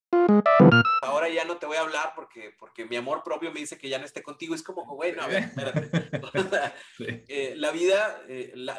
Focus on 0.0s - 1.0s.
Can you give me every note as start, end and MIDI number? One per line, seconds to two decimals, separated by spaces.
0.13 0.26 65
0.29 0.40 56
0.46 0.59 74
0.46 0.59 76
0.60 0.69 50
0.60 0.69 52
0.60 0.69 53
0.60 0.69 55
0.60 0.69 59
0.72 0.81 46
0.72 0.81 89
0.85 0.98 88